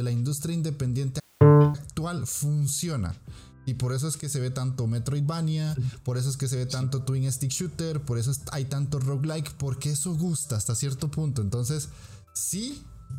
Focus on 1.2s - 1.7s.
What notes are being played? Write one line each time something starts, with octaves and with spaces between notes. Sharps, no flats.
D3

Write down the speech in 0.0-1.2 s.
la industria independiente